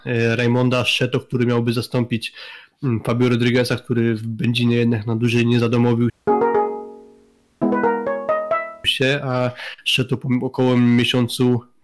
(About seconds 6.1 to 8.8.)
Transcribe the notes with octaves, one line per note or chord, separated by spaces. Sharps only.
A#3 C#4 F#4 G#4
A#4
G#4
G#3 B3 E4
B4
A#4
C#5
D#5
E5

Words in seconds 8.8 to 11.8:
się, a Szeto po około miesiącu